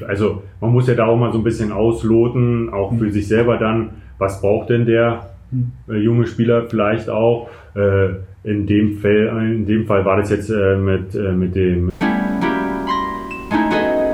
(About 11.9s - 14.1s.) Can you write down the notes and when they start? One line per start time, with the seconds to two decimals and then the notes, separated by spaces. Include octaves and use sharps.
12.01 G3 A3 B3 C#4 E4
12.41 G3 A#3 E4 F#4 G4
12.87 B5 C6 A#6
13.31 E7
13.51 G#3 A3 C#4 D#4 E4
13.71 B3 F#4 G#4 A4 B4 D#5